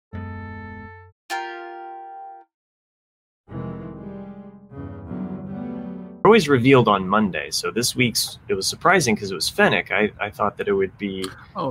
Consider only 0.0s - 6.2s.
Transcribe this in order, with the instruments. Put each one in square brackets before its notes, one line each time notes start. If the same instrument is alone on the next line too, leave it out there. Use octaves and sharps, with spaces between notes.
[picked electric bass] D#1 G#3 B3 [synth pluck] F#2 [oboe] A4
[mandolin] F4 G4 A#4
[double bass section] F1 C3 D#3 E3 G#3
G3 G#3
E2 G2 C#3
E2 G2 D3 F#3 G3
F#3 G3 A3 B3